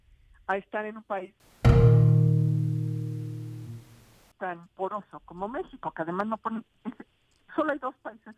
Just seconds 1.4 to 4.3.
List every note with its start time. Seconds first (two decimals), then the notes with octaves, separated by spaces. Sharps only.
1.65 A#2 D#3